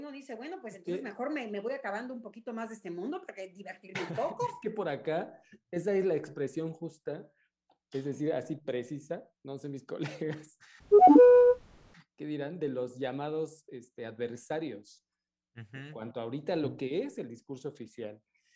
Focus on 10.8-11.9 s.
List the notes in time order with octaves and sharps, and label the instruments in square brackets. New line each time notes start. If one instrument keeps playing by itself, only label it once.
[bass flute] G#4
F#5
D4
B4